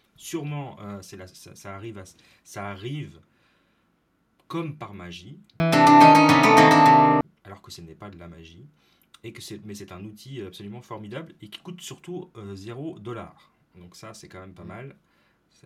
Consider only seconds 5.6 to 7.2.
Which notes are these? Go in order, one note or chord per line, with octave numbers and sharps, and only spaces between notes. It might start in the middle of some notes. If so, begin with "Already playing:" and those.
Already playing: E3
C3 C4 D4
C4 D4
D#3 C#4 D#4
C#4 D#4
C3 B3 C#4
A3 B3
D#3 A#3 C4
C4 D4
C3